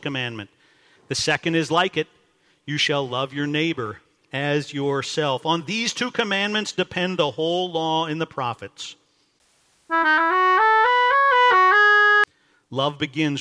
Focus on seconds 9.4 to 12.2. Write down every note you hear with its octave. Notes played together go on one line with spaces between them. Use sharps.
E4
D#4
E4
F#4
A4
B4
C#5
B4
F#4
G#4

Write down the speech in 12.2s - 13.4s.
Love begins